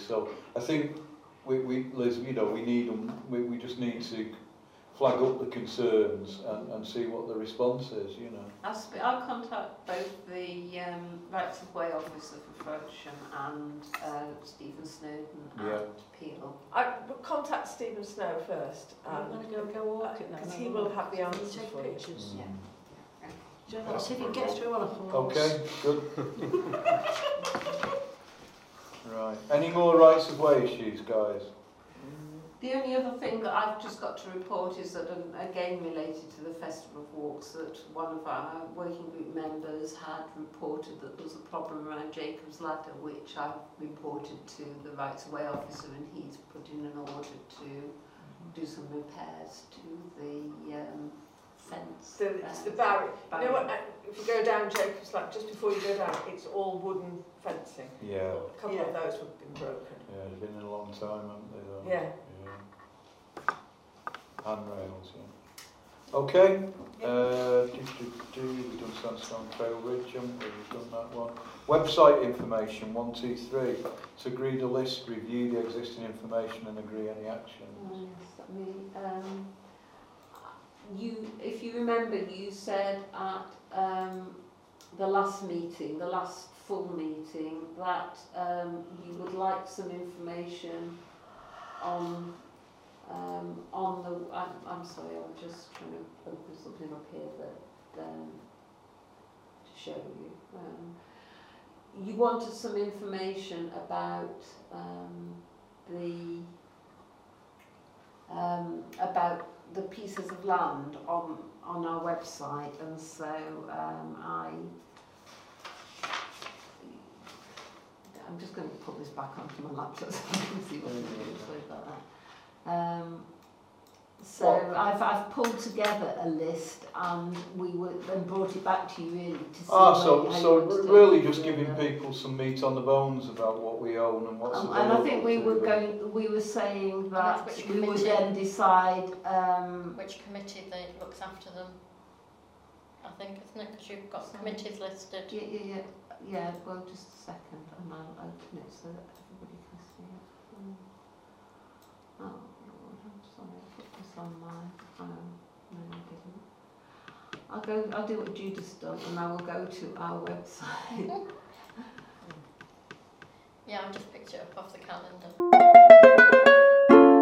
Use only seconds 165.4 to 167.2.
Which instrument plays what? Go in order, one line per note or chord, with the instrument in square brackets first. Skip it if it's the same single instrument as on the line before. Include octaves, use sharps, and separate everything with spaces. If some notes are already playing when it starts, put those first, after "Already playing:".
Already playing: [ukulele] F4
F#5
F5
F5
E5
C5
B4
C5
C#5
C#4 F4 A4